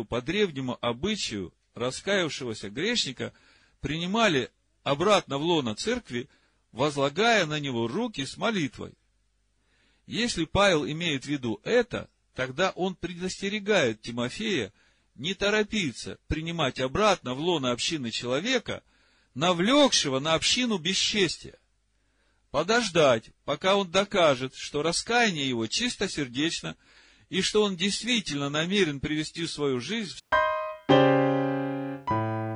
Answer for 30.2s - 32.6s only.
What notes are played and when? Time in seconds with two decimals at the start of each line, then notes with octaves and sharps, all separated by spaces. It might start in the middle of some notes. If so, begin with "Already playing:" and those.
30.32 D#5 B5 C6 G6
30.89 C#3 G4 C5 D5 G7
32.07 A2 B5